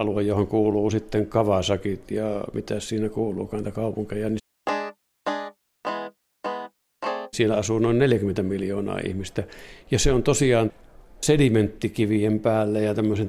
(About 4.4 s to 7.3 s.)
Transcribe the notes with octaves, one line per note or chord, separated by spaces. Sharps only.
G#3 D4 G#4
G#3 D4 G#4
E3 G#3 B3
E3 G#3 B3
F3 A3 C4 G#4 D5